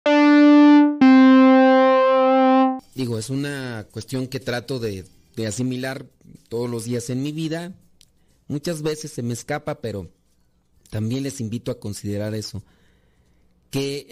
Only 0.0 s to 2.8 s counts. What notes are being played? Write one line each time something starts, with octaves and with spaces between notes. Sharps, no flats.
D4
C4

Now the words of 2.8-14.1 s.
digo, es una cuestión que trato de, asimilar todos los días en mi vida. Muchas veces se me escapa, pero también les invito a considerar eso. Que